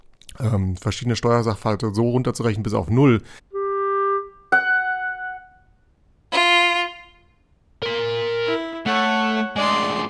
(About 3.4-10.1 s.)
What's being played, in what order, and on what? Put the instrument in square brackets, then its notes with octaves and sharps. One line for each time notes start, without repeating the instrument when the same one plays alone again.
[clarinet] G4
[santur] F#5
[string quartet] F4
[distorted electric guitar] A#4 C6
[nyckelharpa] E4
[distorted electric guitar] A3 [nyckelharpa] C#5 F#5
[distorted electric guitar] D2 G#3 [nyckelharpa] D5 C6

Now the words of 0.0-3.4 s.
ähm, verschiedene Steuersachverhalte so runterzurechnen bis auf null,